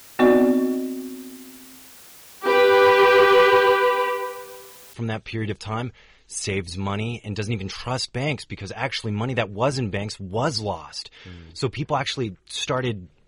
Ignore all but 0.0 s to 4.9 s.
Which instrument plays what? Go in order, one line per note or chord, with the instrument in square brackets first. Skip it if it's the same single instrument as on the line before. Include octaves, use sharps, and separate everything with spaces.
[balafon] B3 C4 D#4 F#4 D5 D#5
[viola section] G4 B4